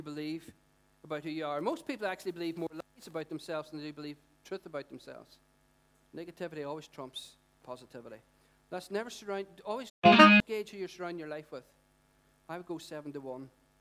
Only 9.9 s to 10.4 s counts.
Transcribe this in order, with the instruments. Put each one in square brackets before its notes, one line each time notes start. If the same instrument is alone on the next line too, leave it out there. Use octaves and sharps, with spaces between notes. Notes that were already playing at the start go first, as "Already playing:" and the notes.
[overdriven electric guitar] G#3 [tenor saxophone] F4
[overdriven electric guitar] A#3
[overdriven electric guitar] G#3 [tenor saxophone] D#4